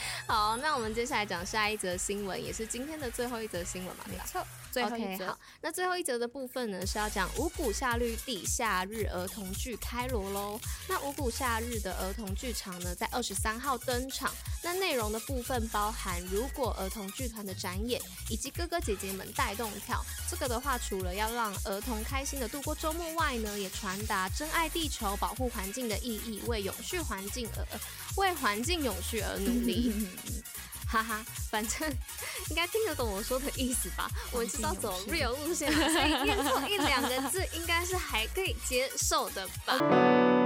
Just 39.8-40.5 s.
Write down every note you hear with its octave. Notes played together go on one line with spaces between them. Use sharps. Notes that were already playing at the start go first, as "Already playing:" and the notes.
Already playing: D3 D4 E4
F#3 B3